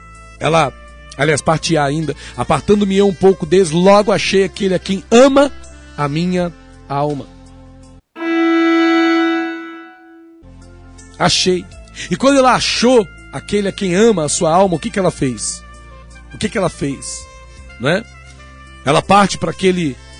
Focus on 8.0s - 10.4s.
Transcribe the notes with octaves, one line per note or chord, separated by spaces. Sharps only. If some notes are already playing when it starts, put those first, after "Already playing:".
E4 F#5